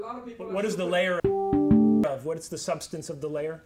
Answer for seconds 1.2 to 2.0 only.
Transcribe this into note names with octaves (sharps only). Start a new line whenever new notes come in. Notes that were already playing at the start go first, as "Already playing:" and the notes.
G4
D4
A3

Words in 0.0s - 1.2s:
lot of people. What are the layer